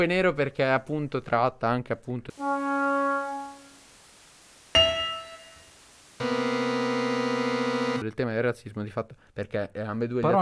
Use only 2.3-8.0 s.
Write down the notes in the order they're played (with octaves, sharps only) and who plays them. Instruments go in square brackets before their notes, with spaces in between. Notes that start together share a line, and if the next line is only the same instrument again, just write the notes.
[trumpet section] C#4
[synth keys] E5 [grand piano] F7
[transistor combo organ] C3 A#3 B3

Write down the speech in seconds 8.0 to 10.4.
del tema del razzismo di fatto perché eh, ambedue Però